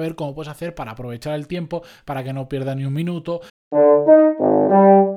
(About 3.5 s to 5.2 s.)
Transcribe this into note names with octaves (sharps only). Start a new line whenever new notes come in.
D3
D#4
G#1
G3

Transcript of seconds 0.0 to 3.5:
ver cómo puedes hacer para aprovechar el tiempo, para que no pierda ni un minuto,